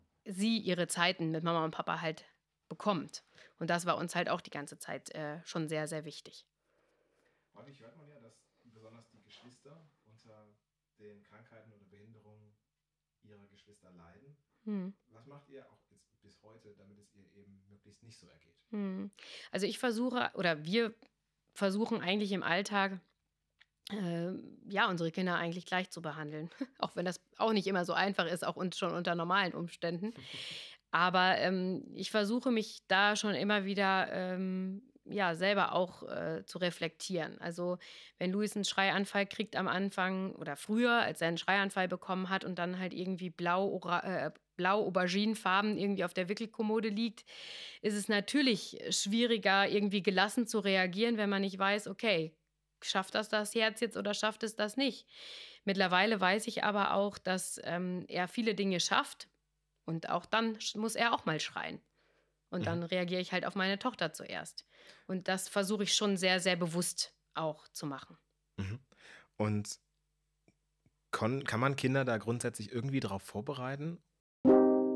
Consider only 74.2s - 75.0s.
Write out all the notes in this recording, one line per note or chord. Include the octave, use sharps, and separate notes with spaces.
C4 D#4 G4